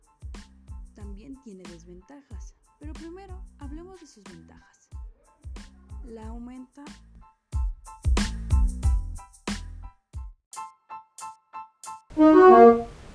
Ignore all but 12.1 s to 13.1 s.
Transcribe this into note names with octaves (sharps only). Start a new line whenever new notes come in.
D#4
F#4
A#3